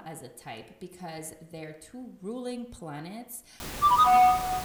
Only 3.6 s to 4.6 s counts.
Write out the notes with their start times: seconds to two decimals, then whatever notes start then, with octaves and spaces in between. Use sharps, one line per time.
3.82 D6
3.90 B5
3.98 D#6
4.06 F#5